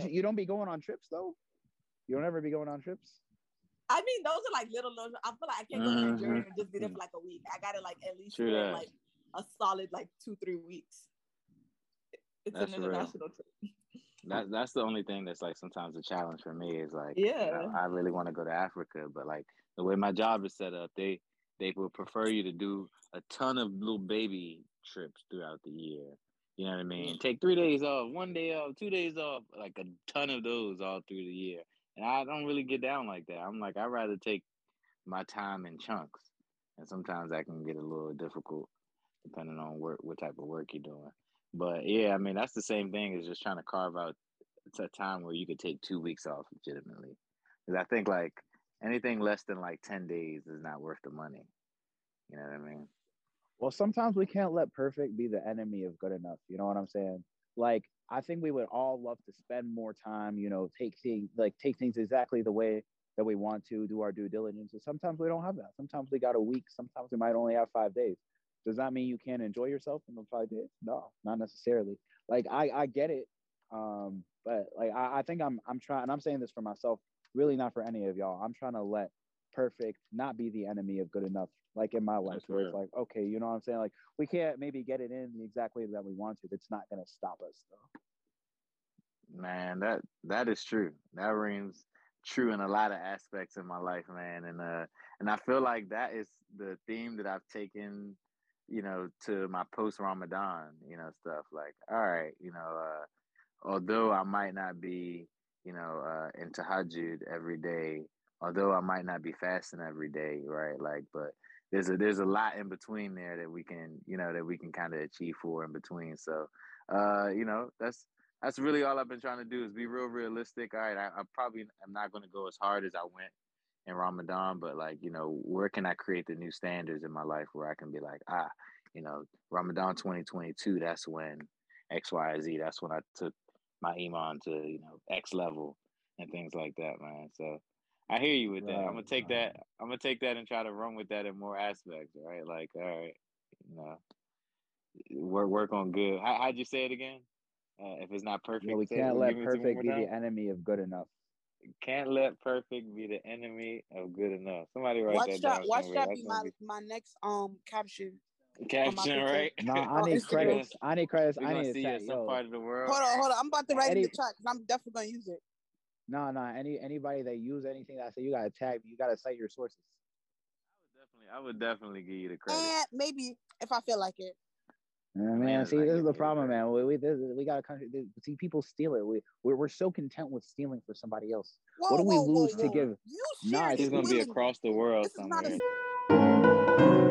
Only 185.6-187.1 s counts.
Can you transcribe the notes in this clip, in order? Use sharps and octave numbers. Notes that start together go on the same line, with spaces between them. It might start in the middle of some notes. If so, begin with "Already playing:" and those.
Already playing: B4
G#2 E3 A3 C#4 A#4
B4
B4
C3 D#3 F#3 C5